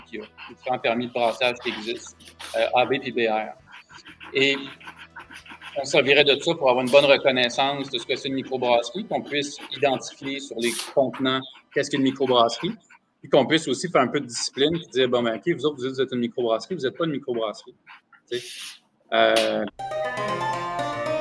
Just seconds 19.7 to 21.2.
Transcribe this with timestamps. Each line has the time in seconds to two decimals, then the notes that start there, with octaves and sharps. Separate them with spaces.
19.79 G5
19.91 D#5
20.05 B3
20.17 G#3
20.28 F3
20.41 A5
20.53 F3
20.79 D4
20.93 A#2
21.06 D#4